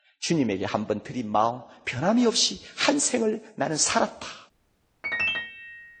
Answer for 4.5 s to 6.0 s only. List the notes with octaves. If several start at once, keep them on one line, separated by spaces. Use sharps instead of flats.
C#7
A#6
E7
G7
A#6